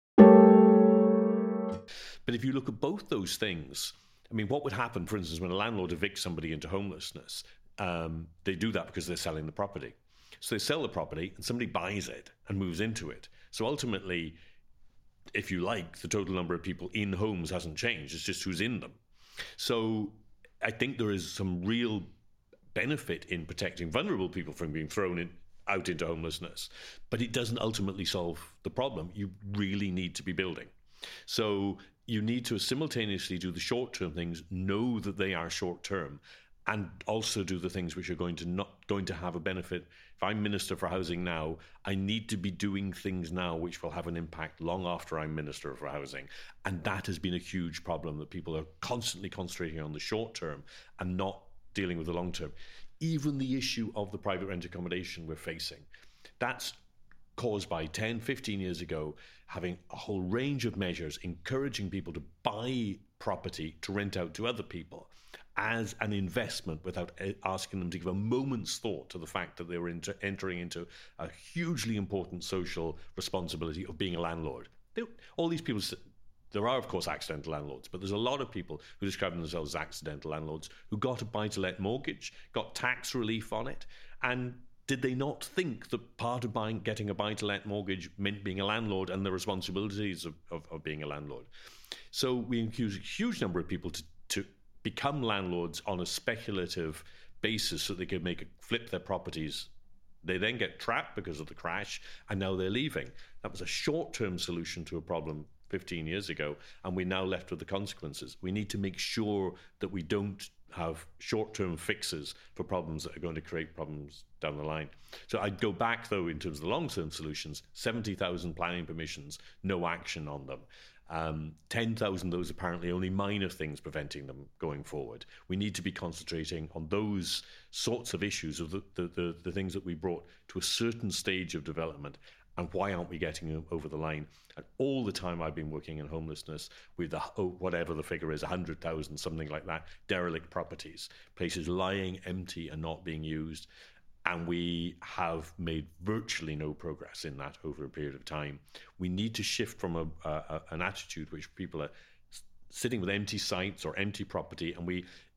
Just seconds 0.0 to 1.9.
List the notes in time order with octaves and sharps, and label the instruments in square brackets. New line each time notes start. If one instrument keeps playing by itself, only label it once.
[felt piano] G3 A3 G4 A4 A#4 C#5